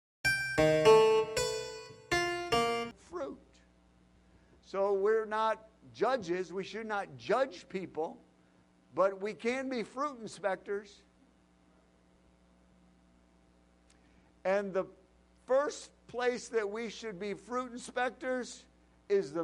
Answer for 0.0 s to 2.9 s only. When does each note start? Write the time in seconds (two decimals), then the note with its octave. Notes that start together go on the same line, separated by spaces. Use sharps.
0.25 G5
0.58 D#3
0.85 A3
1.37 B4
2.12 F4
2.52 A#3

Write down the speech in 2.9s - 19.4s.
fruit. So we're not judges. We should not judge people, but we can be fruit inspectors. And the first place that we should be fruit inspectors is the